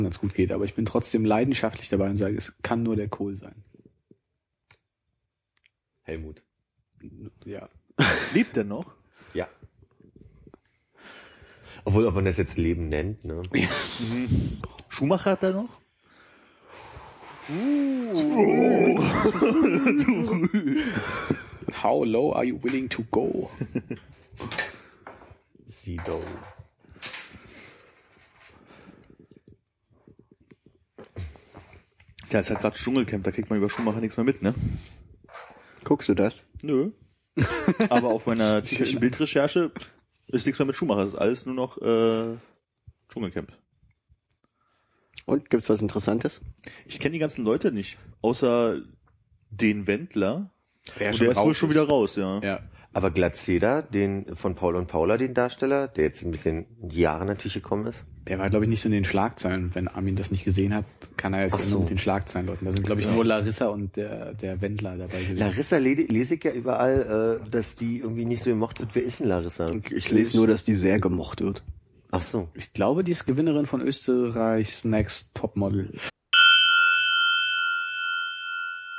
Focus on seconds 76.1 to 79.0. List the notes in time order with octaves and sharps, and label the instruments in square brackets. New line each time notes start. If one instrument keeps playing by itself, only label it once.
[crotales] F6 F#6 E7 F#7 G7